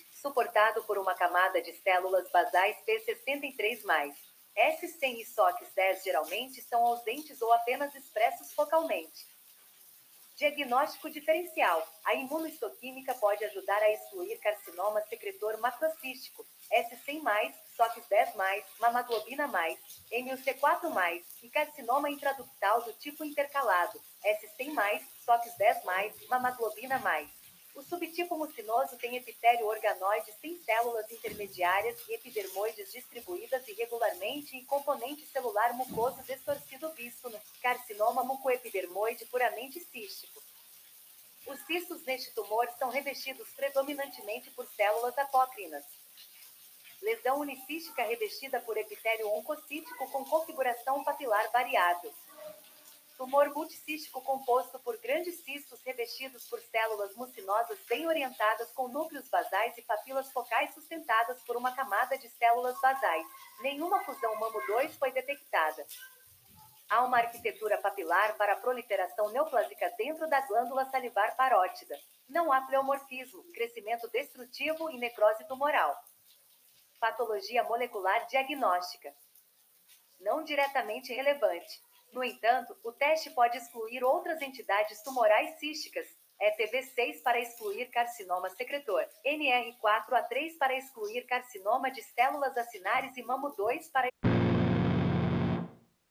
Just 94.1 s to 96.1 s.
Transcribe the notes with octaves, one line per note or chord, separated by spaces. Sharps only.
F#1 A#2 C#3 F3